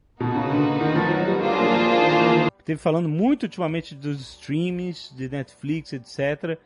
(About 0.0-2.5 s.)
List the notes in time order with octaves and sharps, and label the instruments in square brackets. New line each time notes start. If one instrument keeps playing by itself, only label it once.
[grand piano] B2 [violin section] A#3 D#4 F#4 B4
[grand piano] C#3
D3
D3
D#3
F3
F#3
G3
[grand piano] G3 [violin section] A#3 D4 F4 G#4 C5
[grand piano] F#3
F3
F3
D#3
E3
D#3